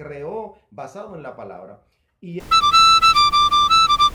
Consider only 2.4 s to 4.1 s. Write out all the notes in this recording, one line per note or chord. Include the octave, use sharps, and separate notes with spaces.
E6
D6
E6
E6
D6
D6
D6
E6
D6
D6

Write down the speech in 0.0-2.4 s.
creó basado en la palabra. Y